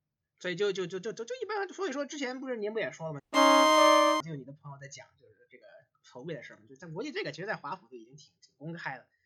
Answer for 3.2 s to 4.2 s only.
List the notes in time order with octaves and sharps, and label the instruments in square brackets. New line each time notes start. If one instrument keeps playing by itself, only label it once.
[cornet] C#4 [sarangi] D#4 [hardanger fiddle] C6
[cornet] D5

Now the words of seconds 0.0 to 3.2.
所以就就就就就就一般，所以说之前不是您不也说了吗？